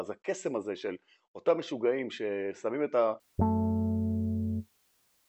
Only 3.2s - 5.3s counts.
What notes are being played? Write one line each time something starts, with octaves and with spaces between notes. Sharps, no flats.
F#2 A3